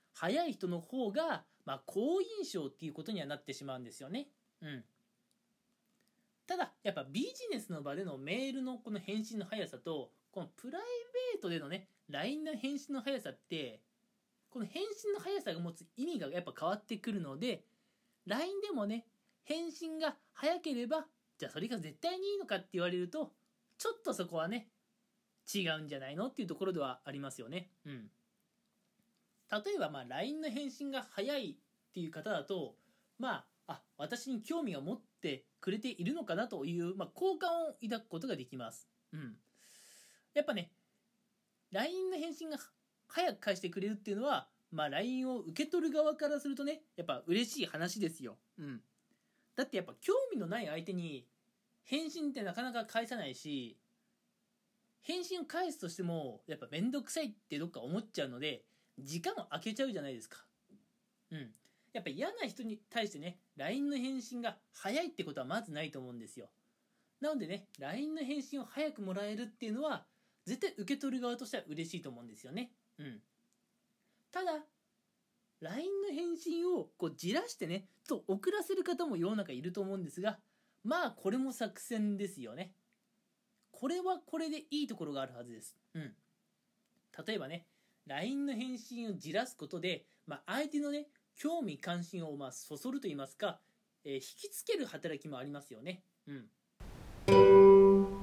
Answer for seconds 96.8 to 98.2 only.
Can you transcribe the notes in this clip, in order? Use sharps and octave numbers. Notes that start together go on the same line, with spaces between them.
G3 B4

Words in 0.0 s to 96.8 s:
早い人の方が、まあ、好印象っていうことにはなってしまうんですよね。うん、ただやっぱビジネスの場でのメールのこの返信の速さとこのプライ ベートでのね LINE の返信の速さって この返信の速さが持つ意味がやっぱ変わってくるので LINE でもね 返信が早ければじゃあそれが絶対にいいのかって言われるとちょっとそこはね違うんじゃないのっていうところではありますよね。うん、例えばまあ LINE の返信が早いっていう方だと まああ私に興味を持ってくれているのかなという、まあ、好感を抱くことができます。うん、やっぱね LINE の返信が 早く返してくれるっていうのは、まあ、LINE を受け取る側からするとねやっぱ嬉しい話ですよ。うん、だってやっぱ興味のない相手に返信ってなかなか返さないし返信を返すとしてもやっぱ面倒くさいってどっか思っちゃうので時間を空けちゃうじゃないですかうん やっぱ嫌な人に対してね LINE の返信が早いってことはまずないと思うんですよ なのでね LINE の返信を早くもらえるっていうのは 絶対受け取る側としては嬉しいと思うんですよねうんただ LINE の返信をこうじらしてねと遅らせる方も世の中いると思うんですが まあこれも作戦ですよねこれはこれでいいところがあるはずです。うん。例えばね、LINE の返信をじらすことで、まあ、相手のね、興味関心をまあそそると言いますか、えー引きつける働きもありますよね。うん。